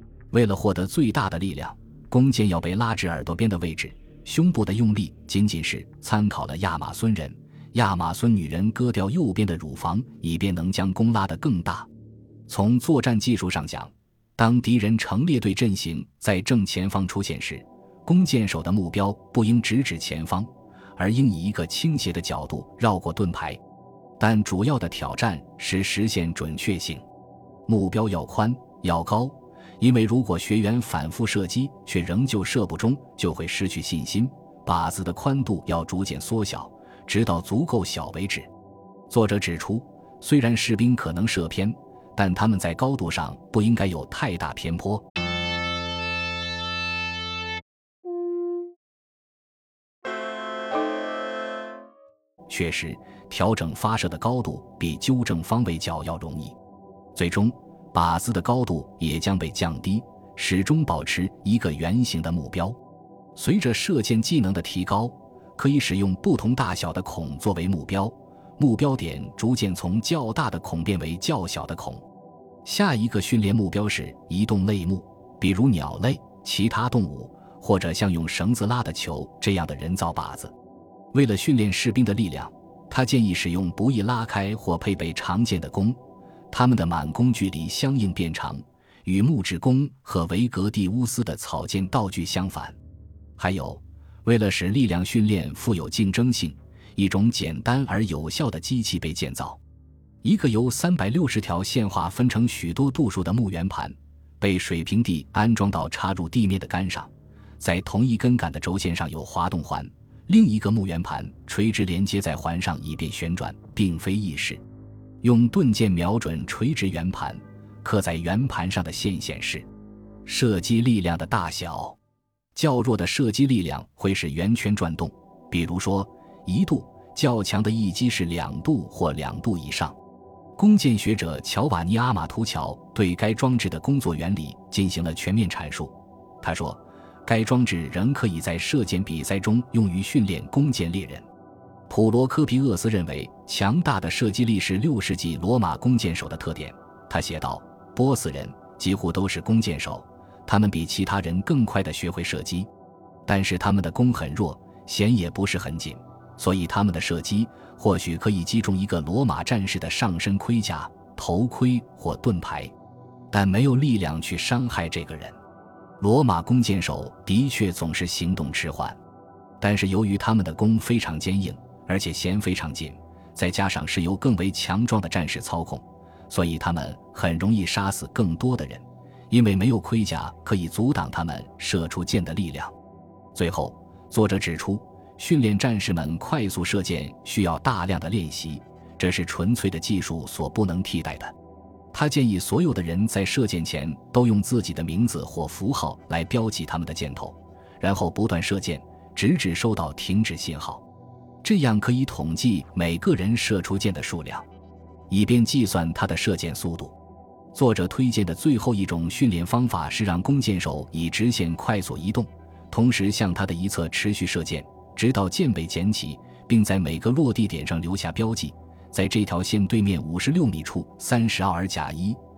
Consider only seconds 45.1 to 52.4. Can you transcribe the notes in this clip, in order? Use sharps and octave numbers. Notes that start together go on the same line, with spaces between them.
F2 A4
F4
A3 C4 F4 F#4 C5
D#4 A4 C#5 D#5 G5 D6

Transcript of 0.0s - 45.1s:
为了获得最大的力量，弓箭要被拉至耳朵边的位置。胸部的用力仅仅是参考了亚马孙人。亚马孙女人割掉右边的乳房，以便能将弓拉得更大。从作战技术上讲，当敌人成列队阵型在正前方出现时，弓箭手的目标不应直指前方，而应以一个倾斜的角度绕过盾牌。但主要的挑战是实现准确性，目标要宽要高，因为如果学员反复射击却仍旧射不中，就会失去信心。靶子的宽度要逐渐缩小，直到足够小为止。作者指出，虽然士兵可能射偏。但他们在高度上不应该有太大偏颇。